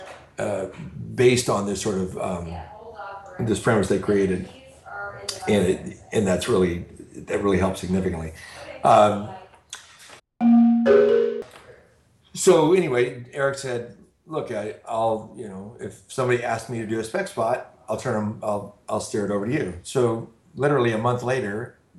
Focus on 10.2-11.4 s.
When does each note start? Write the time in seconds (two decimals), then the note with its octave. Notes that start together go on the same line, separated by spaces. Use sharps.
10.41 A#3
10.86 G4 G#4 B4 C#5
11.09 A#4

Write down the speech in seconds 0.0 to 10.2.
uh, based on this sort of um, this premise they created, and it, and that's really that really helped significantly. Um,